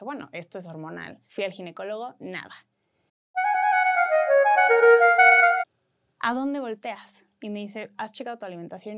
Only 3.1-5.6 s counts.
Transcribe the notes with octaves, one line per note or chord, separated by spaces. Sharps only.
F#5
G#5
F#5
G#5
F#5
F#5
F5
D#5
C#5
G#5
F#5
A#4
A#4
F5
F#5
F#5
F5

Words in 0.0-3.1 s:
bueno, esto es hormonal. Fui al ginecólogo, nada.